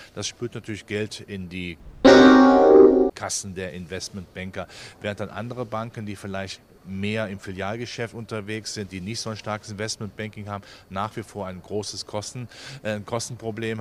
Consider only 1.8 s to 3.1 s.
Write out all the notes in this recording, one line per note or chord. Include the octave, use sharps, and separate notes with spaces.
C4 C#4 D#4 F#4 G4 A#4